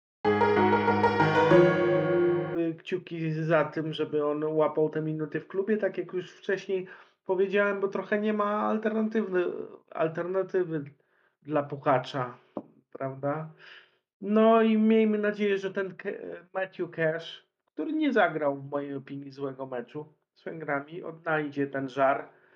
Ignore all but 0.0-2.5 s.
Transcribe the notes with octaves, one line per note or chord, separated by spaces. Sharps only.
G#2 G#4
A#4
G#2 F#4
A#4
G#2 A#4
A#4
D#3 A#4
B4
F3 C#5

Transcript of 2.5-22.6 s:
kciuki za tym, żeby on łapał te minuty w klubie, tak jak już wcześniej powiedziałem, bo trochę nie ma alternatywy, alternatywy dla Puchacza, prawda? No i miejmy nadzieję, że ten Matthew Cash, który nie zagrał w mojej opinii złego meczu z Węgrami, odnajdzie ten żar,